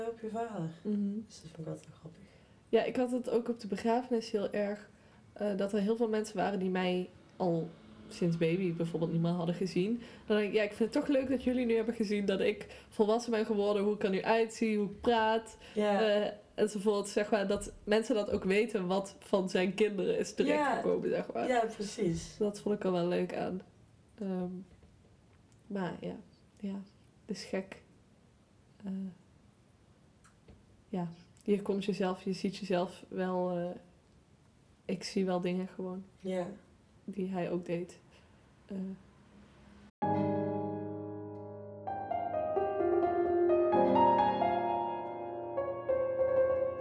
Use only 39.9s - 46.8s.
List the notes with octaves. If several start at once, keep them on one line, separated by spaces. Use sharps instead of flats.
G#2 D#3 G3 G#5
G5
F5
D#5
G4
F4
G4
F4
F4
D#5
A#2 G3 C4 G#5
A#5
G#5
F5
C#5
C5
C5
C#5
C5
C#5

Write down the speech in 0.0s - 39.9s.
op je vader. Mhm. Dus dat vind ik altijd wel grappig. Ja, ik had het ook op de begrafenis heel erg. eh, dat er heel veel mensen waren die mij al sinds baby bijvoorbeeld niet meer hadden gezien. Dan denk ik, ja, ik vind het toch leuk dat jullie nu hebben gezien dat ik volwassen ben geworden. Hoe ik er nu uitzie, hoe ik praat. Eh, enzovoort. Zeg maar, dat mensen dat ook weten wat van zijn kinderen is terechtgekomen, zeg maar. ja precies. Dat vond ik er wel leuk aan. Ehm, maar ja, ja, het is gek. Eh, ja, je komt jezelf, je ziet jezelf wel. eh, ik zie wel dingen gewoon Ja. Die hij ook deed. Eh,